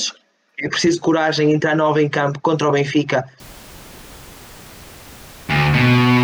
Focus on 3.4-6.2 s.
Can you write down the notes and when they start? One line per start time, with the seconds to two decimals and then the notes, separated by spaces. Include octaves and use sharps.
5.50 D2
5.74 B2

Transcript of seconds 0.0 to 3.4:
valentes. É preciso coragem entrar nova em campo contra o Benfica